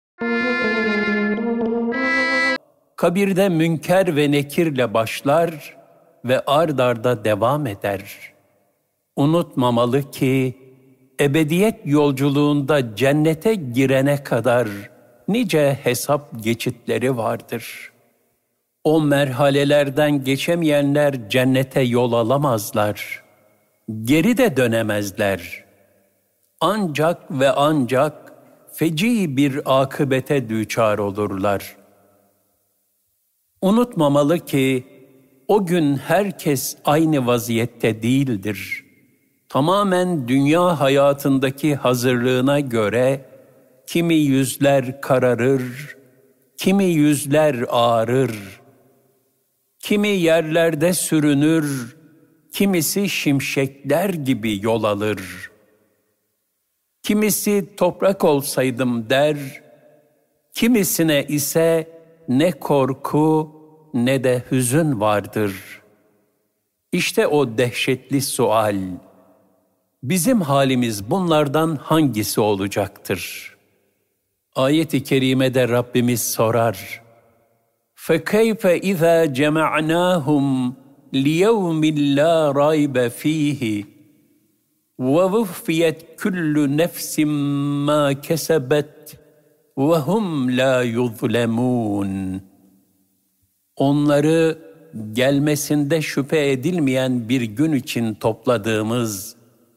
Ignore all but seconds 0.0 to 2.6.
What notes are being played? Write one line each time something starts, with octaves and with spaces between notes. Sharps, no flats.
A#3 F4
B3
A3
G#3
G#3
A#3
A3
A#3
C4 E4